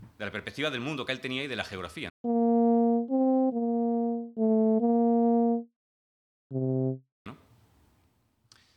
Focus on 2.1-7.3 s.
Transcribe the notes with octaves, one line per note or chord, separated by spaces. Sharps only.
A#3
C4
A#3
A3
A#3
C3